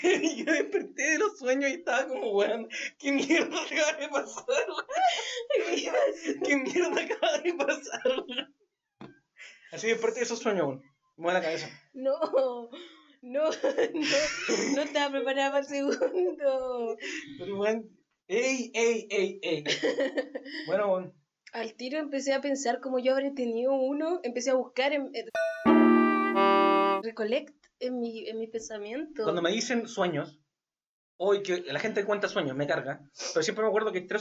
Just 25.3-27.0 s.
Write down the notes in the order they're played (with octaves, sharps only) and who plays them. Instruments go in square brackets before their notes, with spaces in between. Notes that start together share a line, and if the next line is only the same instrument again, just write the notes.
[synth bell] E5 F#6
[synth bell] A#3 D#4 F4 [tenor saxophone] G4
[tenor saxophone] G3